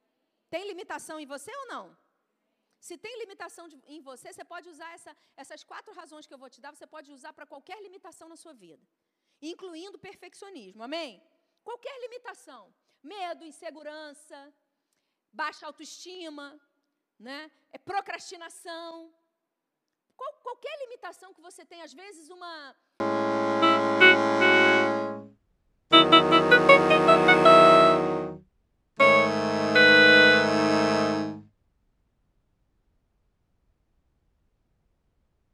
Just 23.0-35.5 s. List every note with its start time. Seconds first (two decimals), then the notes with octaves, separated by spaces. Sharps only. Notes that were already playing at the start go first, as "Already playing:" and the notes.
Already playing: A2 G#3 C#4
23.62 E4
24.00 F#4
24.39 F#4
25.91 E2 D#3 F#3 E4
26.11 E4
26.30 E4
26.49 B4
26.68 C#5
26.88 D#5
27.06 E5
27.26 F#5
27.45 E5
28.98 G#2 D#3 A3 C#5
29.75 B4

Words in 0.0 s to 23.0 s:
Tem limitação em você ou não? Se tem limitação de, em você, você pode usar essa, essas quatro razões que eu vou te dar, você pode usar para qualquer limitação na sua vida, incluindo perfeccionismo, amém? Qualquer limitação, medo, insegurança, baixa autoestima, né? é procrastinação, qual, qualquer limitação que você tem, às vezes uma,